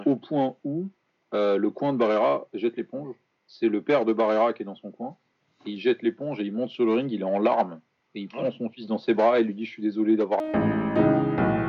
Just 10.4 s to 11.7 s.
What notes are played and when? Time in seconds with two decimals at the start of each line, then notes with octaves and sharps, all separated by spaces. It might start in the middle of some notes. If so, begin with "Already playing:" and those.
Already playing: D#4
10.54 A1 G#2 E3
10.95 C#2 C#3 E3 D#4
11.38 B1 A2 E3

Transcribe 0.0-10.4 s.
au point où euh, le coin de Barrera jette l'éponge. C'est le père de Barrera qui est dans son coin. Et il jette l'éponge et il monte sur le ring, il est en larmes. Et il prend son fils dans ses bras et lui dit Je suis désolé d'avoir